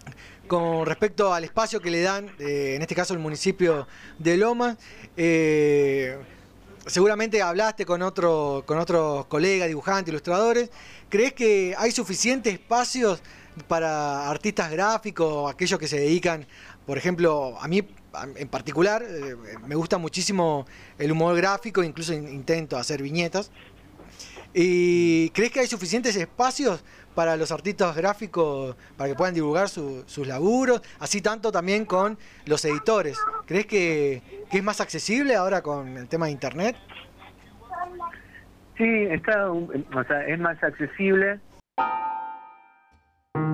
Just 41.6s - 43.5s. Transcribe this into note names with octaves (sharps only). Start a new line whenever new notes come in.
G5 A5 A#5 D#6 F6
D#3